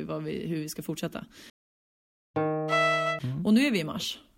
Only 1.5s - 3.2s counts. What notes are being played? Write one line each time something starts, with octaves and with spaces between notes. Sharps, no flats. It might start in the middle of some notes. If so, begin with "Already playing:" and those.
D#3
E5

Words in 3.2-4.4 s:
Och nu är vi i mars.